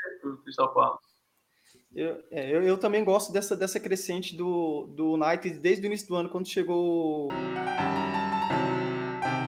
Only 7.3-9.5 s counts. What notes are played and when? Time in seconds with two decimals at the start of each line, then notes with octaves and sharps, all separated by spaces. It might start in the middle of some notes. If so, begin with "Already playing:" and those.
Already playing: C2 C3 D#3 F#3 A#5
7.56 F#5
7.67 G5
7.78 F#2 D#3 G3 A5
7.96 A#5
8.14 A5
8.32 A5
8.42 A#5
8.50 C2 C3 D#3 F#3 A5
9.22 C3 D#3 G5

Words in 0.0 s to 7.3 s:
o Crystal Palace. Eu, é, eu, eu, também gosto dessa, dessa crescente do, do United desde o início do ano, quando chegou